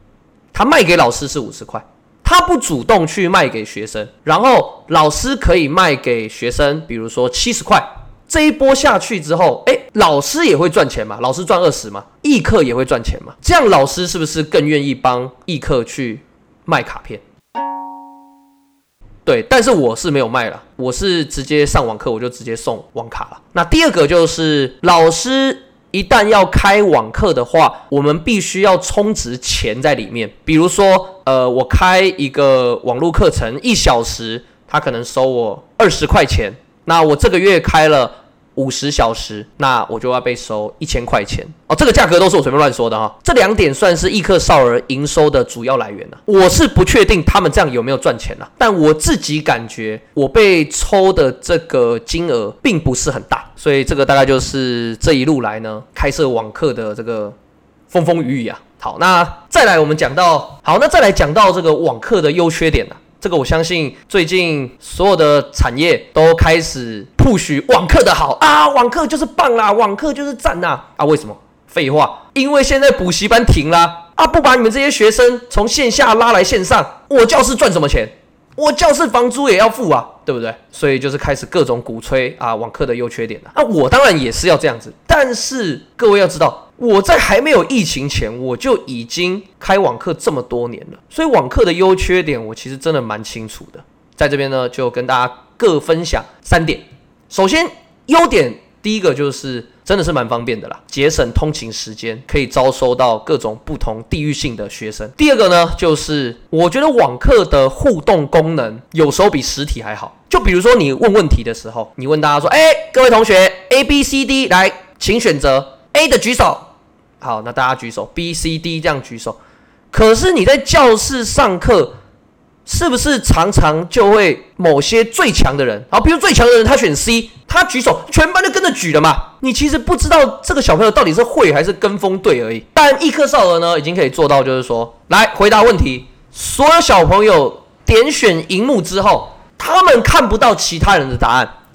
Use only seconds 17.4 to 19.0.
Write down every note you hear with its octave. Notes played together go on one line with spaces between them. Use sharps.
C#4 C#5 F#5 A#5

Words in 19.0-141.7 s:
对，但是我是没有卖了，我是直接上网课，我就直接送网卡了。那第二个就是老师一旦要开网课的话，我们必须要充值钱在里面。比如说，呃，我开一个网络课程一小时，他可能收我二十块钱，那我这个月开了。五十小时，那我就要被收一千块钱哦。这个价格都是我随便乱说的哈。这两点算是易课少儿营收的主要来源了。我是不确定他们这样有没有赚钱了，但我自己感觉我被抽的这个金额并不是很大，所以这个大概就是这一路来呢开设网课的这个风风雨雨啊。好，那再来我们讲到，好，那再来讲到这个网课的优缺点呢。这个我相信，最近所有的产业都开始 push 网课的好啊，网课就是棒啦，网课就是赞呐啊！为什么？废话，因为现在补习班停啦啊，不把你们这些学生从线下拉来线上，我教室赚什么钱？我教室房租也要付啊，对不对？所以就是开始各种鼓吹啊网课的优缺点了。那我当然也是要这样子，但是各位要知道，我在还没有疫情前，我就已经开网课这么多年了，所以网课的优缺点我其实真的蛮清楚的。在这边呢，就跟大家各分享三点。首先，优点第一个就是真的是蛮方便的啦，节省通勤时间，可以招收到各种不同地域性的学生。第二个呢，就是我觉得网课的互动功能有时候比实体还好。就比如说你问问题的时候，你问大家说：“哎，各位同学，A、B、C、D，来，请选择 A 的举手。” 好，那大家举手，B、C、D 这样举手。可是你在教室上课。是不是常常就会某些最强的人，好，比如最强的人他选 C，他举手，全班就跟着举了嘛？你其实不知道这个小朋友到底是会还是跟风对而已。但易课少儿呢，已经可以做到，就是说，来回答问题，所有小朋友点选荧幕之后，他们看不到其他人的答案，